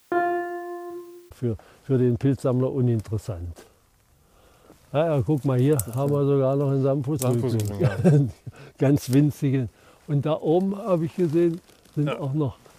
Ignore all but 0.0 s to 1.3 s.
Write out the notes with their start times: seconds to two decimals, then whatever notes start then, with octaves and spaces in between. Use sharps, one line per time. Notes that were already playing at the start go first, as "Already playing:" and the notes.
0.12 F4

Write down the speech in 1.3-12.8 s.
für, für den Pilzsammler uninteressant. Ja, ja, guck mal, hier haben wir sogar noch einen Samtfußrücken. Ja. Ganz winzigen. Und da oben habe ich gesehen, sind ja. auch noch,